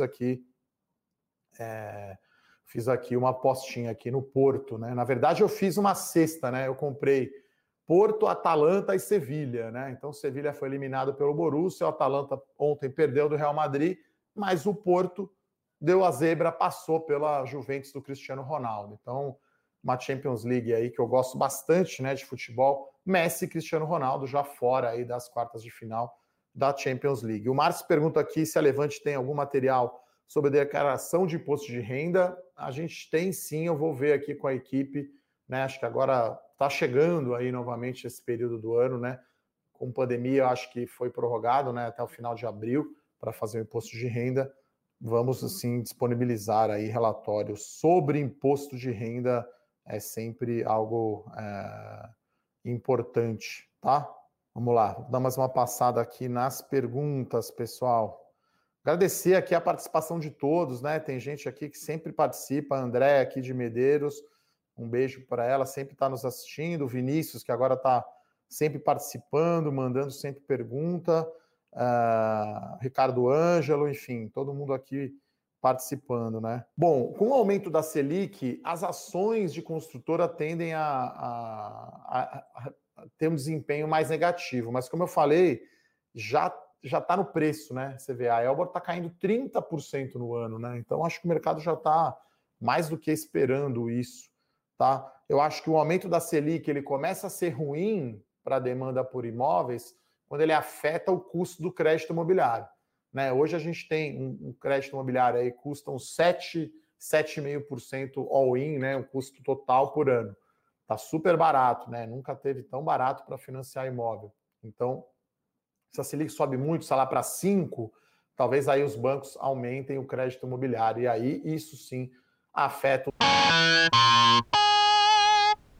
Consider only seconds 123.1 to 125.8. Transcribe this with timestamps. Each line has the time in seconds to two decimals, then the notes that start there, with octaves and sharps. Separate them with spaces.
123.21 A#3 C#4
123.49 E3
123.93 A#2
124.54 G#4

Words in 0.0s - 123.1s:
aqui é, fiz aqui uma apostinha aqui no Porto, né? Na verdade, eu fiz uma cesta, né? Eu comprei Porto, Atalanta e Sevilha, né? Então, Sevilha foi eliminado pelo Borussia, o Atalanta ontem perdeu do Real Madrid, mas o Porto deu a zebra, passou pela Juventus do Cristiano Ronaldo. Então, uma Champions League aí que eu gosto bastante, né, de futebol, Messi e Cristiano Ronaldo já fora aí das quartas de final da Champions League. O Márcio pergunta aqui se a Levante tem algum material sobre a declaração de imposto de renda. A gente tem sim, eu vou ver aqui com a equipe, né? Acho que agora está chegando aí novamente esse período do ano, né? Com pandemia, acho que foi prorrogado né, até o final de abril para fazer o imposto de renda. Vamos assim disponibilizar aí relatórios sobre imposto de renda, é sempre algo é, importante, tá? Vamos lá, vou dar mais uma passada aqui nas perguntas, pessoal. Agradecer aqui a participação de todos, né? Tem gente aqui que sempre participa, a André aqui de Medeiros, um beijo para ela, sempre está nos assistindo, o Vinícius, que agora está sempre participando, mandando sempre pergunta, uh, Ricardo Ângelo, enfim, todo mundo aqui participando, né? Bom, com o aumento da Selic, as ações de construtora tendem a, a, a, a ter um desempenho mais negativo, mas como eu falei, já já está no preço, né? Você vê, a Elbor está caindo 30% no ano, né? Então acho que o mercado já está mais do que esperando isso, tá? Eu acho que o aumento da Selic ele começa a ser ruim para a demanda por imóveis quando ele afeta o custo do crédito imobiliário. Né? Hoje a gente tem um, um crédito imobiliário aí, custa uns 7, 7,5% all-in, né? o custo total por ano. Tá super barato, né? Nunca teve tão barato para financiar imóvel. Então, se a Selic sobe muito, sei lá, para 5, talvez aí os bancos aumentem o crédito imobiliário. E aí, isso sim afeta